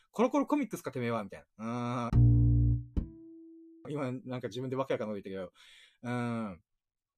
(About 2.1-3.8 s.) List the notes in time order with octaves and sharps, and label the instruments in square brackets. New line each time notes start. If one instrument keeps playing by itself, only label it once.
[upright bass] A#1
E4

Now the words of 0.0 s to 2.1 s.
コロコロコミックスかてめえはみたいな。